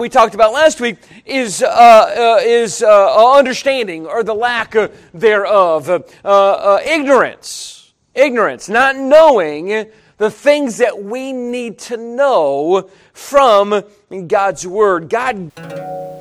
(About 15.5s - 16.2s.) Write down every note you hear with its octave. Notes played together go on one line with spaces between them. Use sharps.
E3
C#3
D#3
F#3